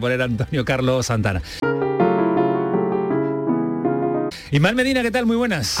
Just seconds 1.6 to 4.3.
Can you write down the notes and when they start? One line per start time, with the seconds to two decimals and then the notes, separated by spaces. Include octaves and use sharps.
1.62 C#3 A#4
1.82 G4
1.99 F#3 A3 F4
2.18 E4
2.36 C#3 F4
2.55 F#4
2.73 F#3 A3 G4
2.92 G4
3.10 C#3 E4
3.47 E3 G#3 B3
3.84 C#3 F4
4.02 F4
4.14 D#4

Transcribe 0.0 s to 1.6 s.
poner Antonio Carlos Santana.